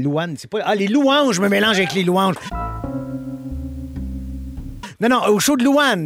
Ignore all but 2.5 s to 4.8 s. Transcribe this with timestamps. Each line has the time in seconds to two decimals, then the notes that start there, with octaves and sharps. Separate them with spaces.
2.51 A1 F5 B5 E6
2.84 C3 C4 C#4 E4
3.51 D2
3.96 C2
4.57 D1 G2